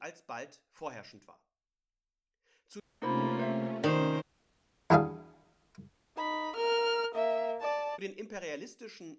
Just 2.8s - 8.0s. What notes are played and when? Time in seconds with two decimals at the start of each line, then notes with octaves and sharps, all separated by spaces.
3.02 C3 A3 A#3 C#4 D#4 F4 C5 B5
3.39 C5 E5
3.84 D#3 C#4 A#4 C5 D5
4.90 E2 F#3 G3 D4 G#4 F5
6.17 D#4 B5
6.56 A#4 F6
7.14 A#3 E5
7.61 D5 A5